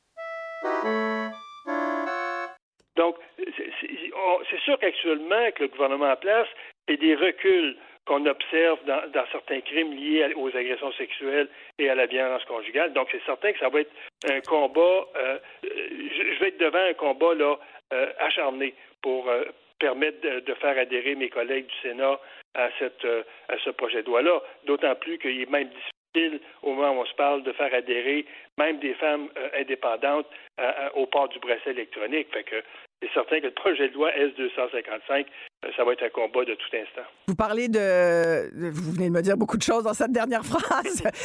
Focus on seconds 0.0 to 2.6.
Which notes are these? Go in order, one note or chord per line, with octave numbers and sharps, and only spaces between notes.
E5
D#4 E4 F#4 G4 B4 D#5
A3 A4 C#5 B5
D6
D4 E4 F4 C#5
F4 C#5 F#5 E6